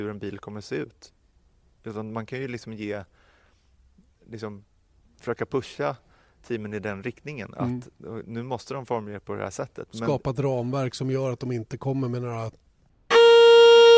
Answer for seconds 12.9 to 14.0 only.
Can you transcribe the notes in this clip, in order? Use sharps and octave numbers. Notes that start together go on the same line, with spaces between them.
A#4